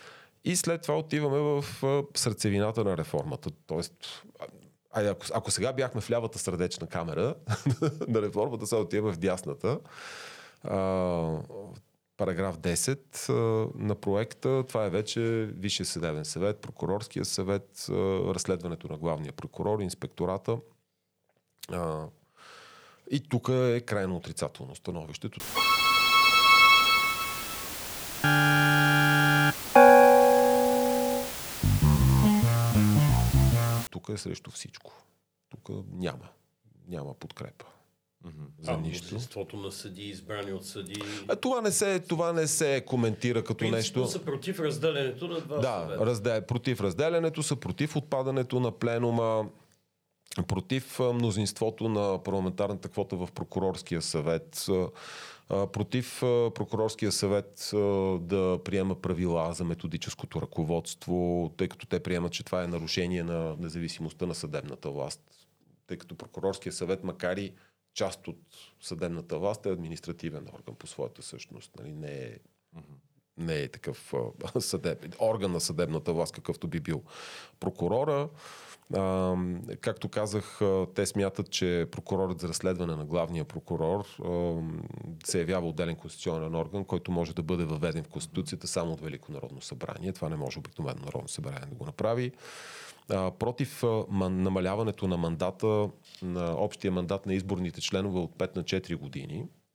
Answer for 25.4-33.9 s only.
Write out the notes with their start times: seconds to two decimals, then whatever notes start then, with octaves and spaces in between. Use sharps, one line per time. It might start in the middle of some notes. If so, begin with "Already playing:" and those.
25.56 C#6 E6
28.24 D3 G5 G#5 F6
29.75 B3 B4 C#5 G5 G#5
31.63 G1
31.82 D2
31.99 C2
32.23 G#3
32.42 A#2
32.75 G#2
32.96 D3
33.09 A#1
33.33 C2
33.52 A#2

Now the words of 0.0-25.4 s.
И след това отиваме в сърцевината на реформата. Тоест, Айде, ако, ако сега бяхме в лявата сърдечна камера на реформата, сега отиваме в дясната. А, параграф 10 на проекта. Това е вече Висшия съдебен съвет, прокурорския съвет, разследването на главния прокурор, инспектората. И тук е крайно отрицателно становището.